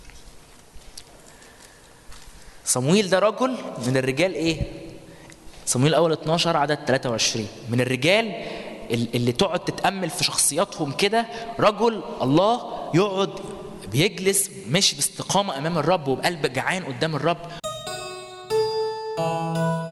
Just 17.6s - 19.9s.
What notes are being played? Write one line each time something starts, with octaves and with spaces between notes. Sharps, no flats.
D#5
F#4
A4
E3
B4